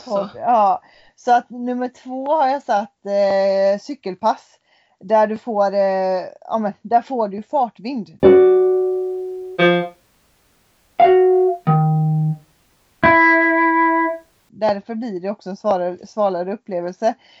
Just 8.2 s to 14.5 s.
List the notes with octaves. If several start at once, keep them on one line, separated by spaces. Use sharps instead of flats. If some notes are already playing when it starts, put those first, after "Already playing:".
F#4 D5
F3
F#4 F5
D#3
E4